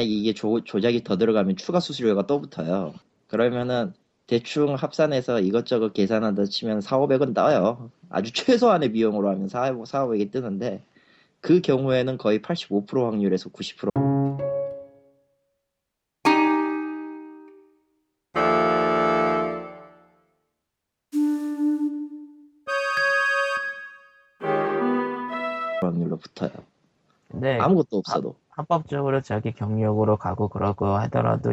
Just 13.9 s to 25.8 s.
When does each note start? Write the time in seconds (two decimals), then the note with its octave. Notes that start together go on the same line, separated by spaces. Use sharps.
13.96 C#3
14.39 C#5
16.25 D#4 G4 G#5
18.36 D#2 F3 A4 D5 E5
21.13 D4
22.68 C#5 D#6 G6
22.97 G#6
24.41 D#3 G#3 F4 G4 C#5
24.79 B3
25.29 E5